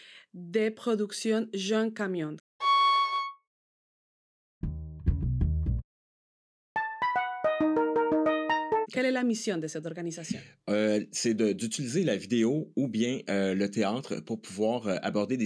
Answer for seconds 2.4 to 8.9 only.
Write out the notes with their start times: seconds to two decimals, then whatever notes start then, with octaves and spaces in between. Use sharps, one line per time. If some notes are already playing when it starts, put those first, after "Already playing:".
2.62 C#6
4.63 D#2
5.06 E2 C#3
5.22 B1
5.41 D#2
5.66 A#1 G2
6.76 A5
7.02 B5
7.16 F#5
7.44 D#5
7.61 D#4
7.76 A#4
7.96 A#4
8.12 D#4
8.26 D#5
8.50 A#5
8.72 A4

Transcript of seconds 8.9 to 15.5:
Quelle est la mission de cette organisation? Euh, c'est d'utiliser la vidéo ou bien euh, le théâtre pour pouvoir euh, aborder des